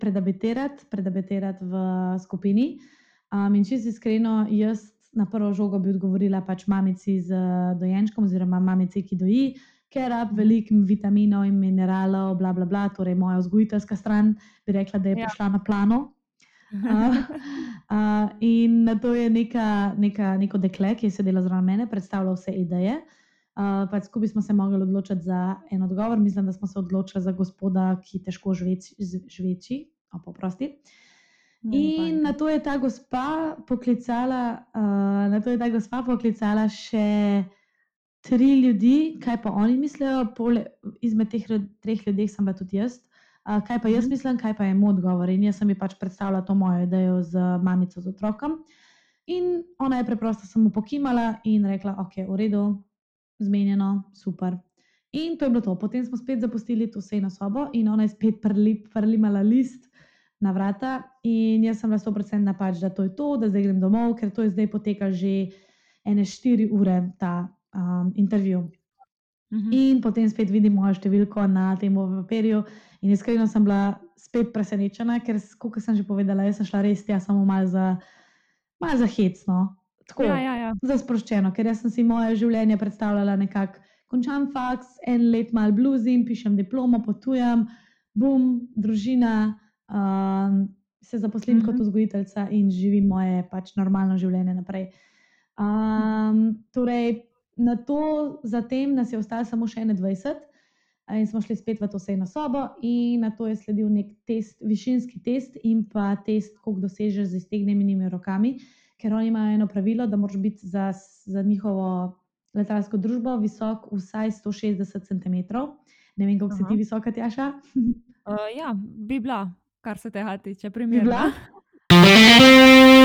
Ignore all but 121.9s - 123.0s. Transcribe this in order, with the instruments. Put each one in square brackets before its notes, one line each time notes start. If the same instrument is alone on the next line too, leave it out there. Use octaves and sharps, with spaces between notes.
[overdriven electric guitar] F3
G3
A3
A#3
C4